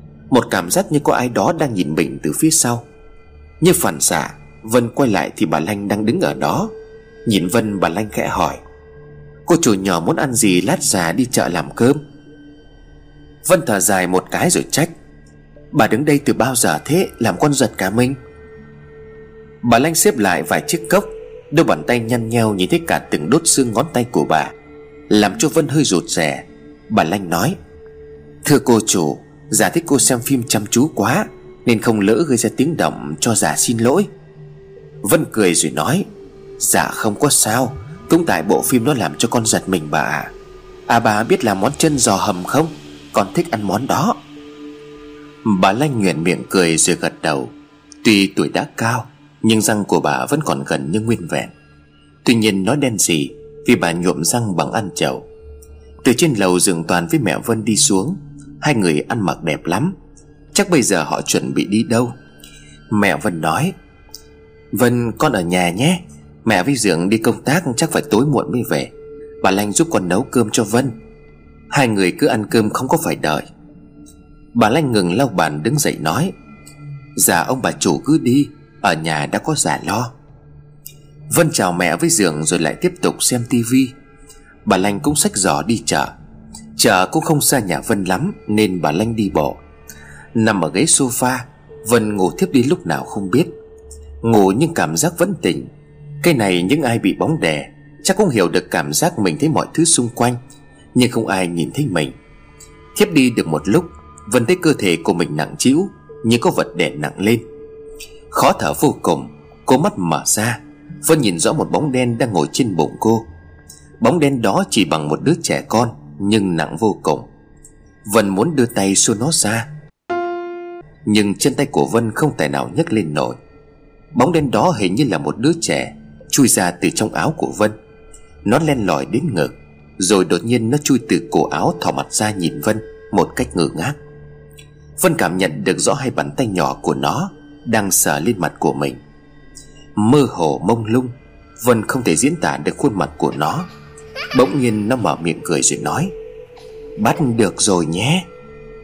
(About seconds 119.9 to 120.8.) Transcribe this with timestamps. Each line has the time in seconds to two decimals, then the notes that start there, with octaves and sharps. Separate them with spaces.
120.10 F4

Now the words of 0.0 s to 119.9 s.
Một cảm giác như có ai đó đang nhìn mình từ phía sau. Như phản xạ, Vân quay lại thì bà Lanh đang đứng ở đó. Nhìn Vân, bà Lanh khẽ hỏi, Cô chủ nhỏ muốn ăn gì lát già đi chợ làm cơm? Vân thở dài một cái rồi trách Bà đứng đây từ bao giờ thế, Làm con giật cả mình? Bà Lanh xếp lại vài chiếc cốc, Đôi bàn tay nhăn nheo nhìn thấy cả từng đốt xương ngón tay của bà, Làm cho Vân hơi rụt rè. Bà Lanh nói, Thưa cô chủ Giả thích cô xem phim chăm chú quá, Nên không lỡ gây ra tiếng động cho giả xin lỗi. Vân cười rồi nói Dạ không có sao, Cũng tại bộ phim đó làm cho con giật mình bà À bà biết làm món chân giò hầm không? Con thích ăn món đó. Bà Lanh nguyện miệng cười rồi gật đầu. Tuy tuổi đã cao, Nhưng răng của bà vẫn còn gần như nguyên vẹn. Tuy nhiên nói đen gì Vì bà nhuộm răng bằng ăn chầu Từ trên lầu dường toàn với mẹ Vân đi xuống, Hai người ăn mặc đẹp lắm. Chắc bây giờ họ chuẩn bị đi đâu? Mẹ Vân nói, Vân, con ở nhà nhé. Mẹ với Dượng đi công tác chắc phải tối muộn mới về. Bà Lanh giúp con nấu cơm cho Vân. Hai người cứ ăn cơm không có phải đợi. Bà Lanh ngừng lau bàn đứng dậy nói Dạ ông bà chủ cứ đi, Ở nhà đã có giả lo. Vân chào mẹ với giường rồi lại tiếp tục xem tivi Bà Lanh cũng xách giỏ đi chợ. Chợ cũng không xa nhà Vân lắm Nên bà Lanh đi bộ. Nằm ở ghế sofa, Vân ngủ thiếp đi lúc nào không biết. Ngủ nhưng cảm giác vẫn tỉnh. Cái này những ai bị bóng đè Chắc cũng hiểu được cảm giác mình thấy mọi thứ xung quanh, Nhưng không ai nhìn thấy mình. Thiếp đi được một lúc Vân thấy cơ thể của mình nặng trĩu Như có vật đè nặng lên. Khó thở vô cùng, Cô mắt mở ra Vân nhìn rõ một bóng đen đang ngồi trên bụng cô. Bóng đen đó chỉ bằng một đứa trẻ con, Nhưng nặng vô cùng. Vân muốn đưa tay xua nó ra,